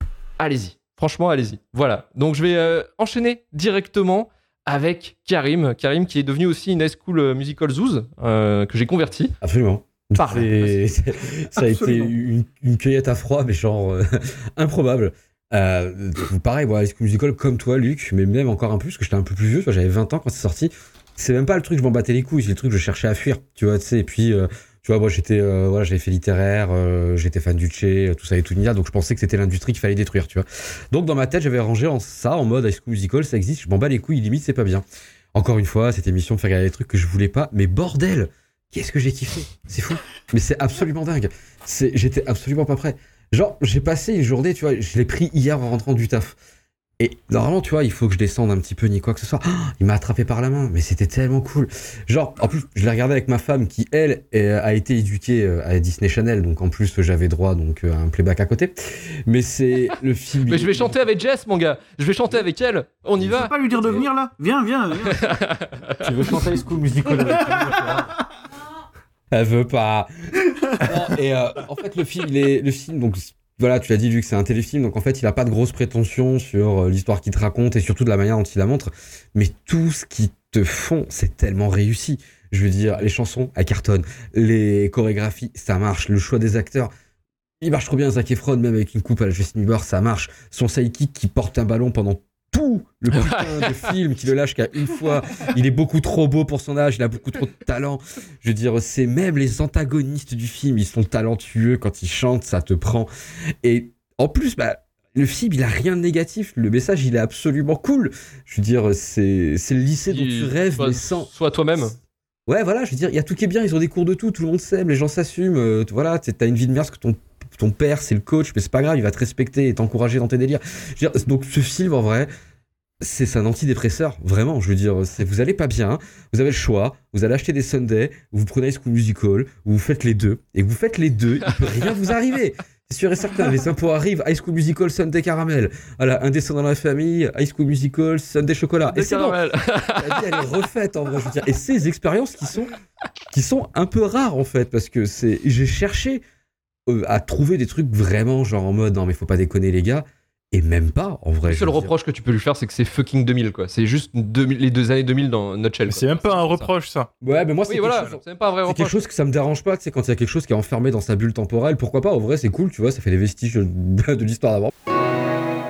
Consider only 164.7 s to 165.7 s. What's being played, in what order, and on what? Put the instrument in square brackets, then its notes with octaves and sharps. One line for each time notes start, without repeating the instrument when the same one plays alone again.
[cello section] C3 D#3 B3 [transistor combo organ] E4 [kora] F#4 C#5 [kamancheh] D#5 G#5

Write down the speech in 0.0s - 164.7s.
allez-y, franchement, allez-y. Voilà, donc je vais enchaîner directement avec Karim, Karim qui est devenu aussi une High School euh, Musical Zouz, euh, que j'ai converti. Absolument. C'est- ça a été une, une cueillette à froid, mais genre euh, improbable. Euh, pareil, voilà, High School Musical comme toi, Luc, mais même encore un peu, parce que j'étais un peu plus vieux, j'avais 20 ans quand c'est sorti. C'est même pas le truc, je m'en battais les couilles, c'est le truc que je cherchais à fuir, tu vois, tu sais. Et puis, euh, tu vois, moi, j'étais, euh, voilà, j'avais fait littéraire, euh, j'étais fan du Che, tout ça et tout donc je pensais que c'était l'industrie qu'il fallait détruire, tu vois. Donc, dans ma tête, j'avais rangé en ça, en mode High School Musical, ça existe, je m'en bats les couilles, limite, c'est pas bien. Encore une fois, cette émission fait regarder des trucs que je voulais pas, mais bordel! Qu'est-ce que j'ai kiffé C'est fou. Mais c'est absolument dingue. C'est, j'étais absolument pas prêt. Genre, j'ai passé une journée, tu vois, je l'ai pris hier en rentrant du taf. Et normalement, tu vois, il faut que je descende un petit peu ni quoi que ce soit. Ah, il m'a attrapé par la main, mais c'était tellement cool. Genre, en plus, je l'ai regardé avec ma femme qui, elle, euh, a été éduquée euh, à Disney Channel, donc en plus, j'avais droit donc euh, à un playback à côté. Mais c'est le film. Mais je vais chanter avec Jess, mon gars. Je vais chanter avec elle. On y Tu peux va. pas lui dire de venir là? Viens, viens, viens. Tu veux chanter High School Musical avec Elle veut pas. Non, et euh, en fait, le film, il est, le film, donc voilà, tu l'as dit, vu que c'est un téléfilm, donc en fait, il a pas de grosses prétentions sur euh, l'histoire qu'il te raconte et surtout de la manière dont il la montre. Mais tout ce qu'ils te font, c'est tellement réussi. Je veux dire, les chansons, elles cartonnent. Les chorégraphies, ça marche. Le choix des acteurs. Il marche trop bien, Zac Efron, même avec une coupe à la Justin Bieber, ça marche. Son sidekick qui porte un ballon pendant tout le putain de film, qui le lâche qu'à une fois. Il est beaucoup trop beau pour son âge, il a beaucoup trop de talent. Je veux dire, c'est même les antagonistes du film, ils sont talentueux quand ils chantent, ça te prend. Et en plus, bah, le film, il a rien de négatif. Le message, il est absolument cool. Je veux dire, c'est, c'est le lycée dont tu rêves, mais sans. Sois toi-même. Ouais, voilà, je veux dire, il y a tout qui est bien, ils ont des cours de tout, tout le monde s'aime, les gens s'assument, euh, voilà, t'as une vie de merde que ton, ton père, c'est le coach, mais c'est pas grave, il va te respecter et t'encourager dans tes délires. Je veux dire, donc ce film, en vrai, c'est un antidépresseur, vraiment, je veux dire, vous allez pas bien, vous avez le choix, vous allez acheter des Sundays, vous prenez High School Musical, vous faites les deux, et vous faites les deux, il peut rien vous arriver. C'est sûr et certain, les impôts arrivent, High School Musical, Sunday Caramel. Voilà, un descend dans la famille, High School Musical, Sunday Chocolat. Et c'est bon, la vie elle est refaite en vrai je veux dire et ces expériences qui sont qui sont un peu rares en fait parce que c'est j'ai cherché à trouver des trucs vraiment genre en mode non mais faut pas déconner les gars et même pas en vrai Le seul reproche que tu peux lui faire, c'est que c'est fucking 2000, quoi. C'est juste 2000 les deux années 2000 dans Nutshell. C'est même pas un reproche, ça. ouais mais moi c'est Oui, quelque voilà, chose- c'est même pas un vrai c'est quelque reproche. chose que ça me dérange pas, tu sais, quand il y a quelque chose qui est enfermé dans sa bulle temporelle, pourquoi pas, en vrai, c'est cool, tu vois, ça fait des vestiges de, l'histoire d'avant.